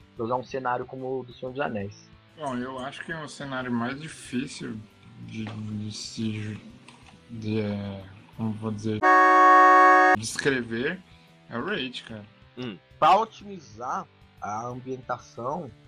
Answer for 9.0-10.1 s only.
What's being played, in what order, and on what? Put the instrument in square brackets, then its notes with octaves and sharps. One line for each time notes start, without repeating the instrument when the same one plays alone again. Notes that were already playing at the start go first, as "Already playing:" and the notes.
[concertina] D#4 F#4 C#5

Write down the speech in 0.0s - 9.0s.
pra usar um cenário como o do Senhor dos Anéis. Bom, eu acho que é o cenário mais difícil de, de se. De, é, como vou dizer,